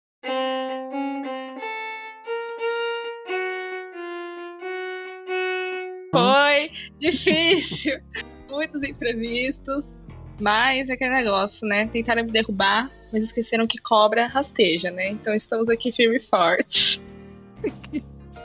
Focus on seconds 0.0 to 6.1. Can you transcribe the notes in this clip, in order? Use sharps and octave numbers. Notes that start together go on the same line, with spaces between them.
C4
C#4
C4
A4
A#4
A#4
F#4
F4
F#4
F#4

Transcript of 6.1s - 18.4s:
foi difícil. Muitos imprevistos. Mas é aquele negócio, né? Tentaram me derrubar, mas esqueceram que cobra rasteja, né? Então estamos aqui firme e forte.